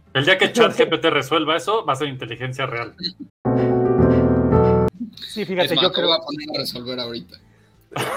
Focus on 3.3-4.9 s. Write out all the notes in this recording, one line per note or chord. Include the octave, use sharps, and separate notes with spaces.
B2 A3 C4 F#4
F#4
F#4
G4
E2 B2 A3 C4
E2 B2 F#3 A4